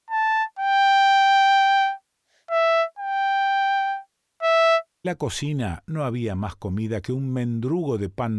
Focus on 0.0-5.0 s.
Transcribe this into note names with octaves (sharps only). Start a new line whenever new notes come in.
A5
G5
E5
G5
E5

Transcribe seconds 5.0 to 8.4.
la cocina no había más comida que un mendrugo de pan